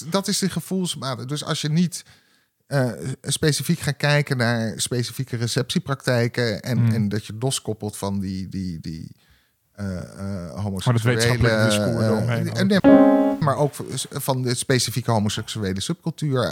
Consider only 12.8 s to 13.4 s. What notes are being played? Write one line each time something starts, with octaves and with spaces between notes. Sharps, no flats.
G#3 C4 C#4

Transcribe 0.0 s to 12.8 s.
dat is de gevoelsmate. Dus als je niet eh, specifiek gaat kijken naar specifieke receptiepraktijken... en, Hmm. en dat je loskoppelt van die, die, die eh, Maar homoseksuele... eh, ook. nee,